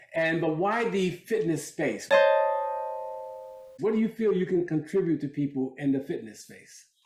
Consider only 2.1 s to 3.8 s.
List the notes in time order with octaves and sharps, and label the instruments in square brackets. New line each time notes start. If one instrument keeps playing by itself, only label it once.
[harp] C5 D#5 A5 [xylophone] C#5